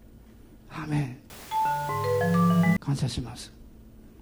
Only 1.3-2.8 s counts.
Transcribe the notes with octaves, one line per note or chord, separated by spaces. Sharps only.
A5
D3
G#2
B4
F3
D6
E3
G#3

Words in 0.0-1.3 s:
アメン。